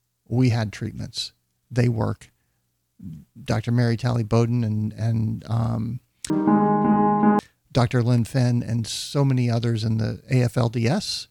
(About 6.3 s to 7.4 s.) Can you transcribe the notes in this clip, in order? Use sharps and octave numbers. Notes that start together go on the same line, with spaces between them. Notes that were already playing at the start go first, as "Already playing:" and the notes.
Already playing: D#3 G3
G#3
G#3
G#3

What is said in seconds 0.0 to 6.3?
we had treatments. They work. Dr. Mary Talley Bowden and and um,